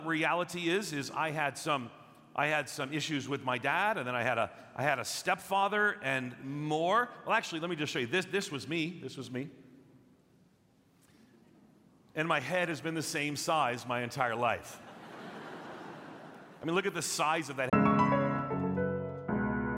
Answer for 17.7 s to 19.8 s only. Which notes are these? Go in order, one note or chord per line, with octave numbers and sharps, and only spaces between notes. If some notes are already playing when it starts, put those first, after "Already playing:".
E2 C#3 G#3 E6
C#6
B5
C#5
F#2 C#3 F#3 A4
A4
B4
C#2 B2 G#3